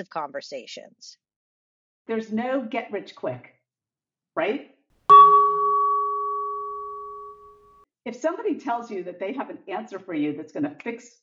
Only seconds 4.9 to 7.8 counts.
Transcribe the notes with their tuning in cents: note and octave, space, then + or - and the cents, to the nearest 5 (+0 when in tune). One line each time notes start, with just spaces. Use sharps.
G#4 +0 C#6 +35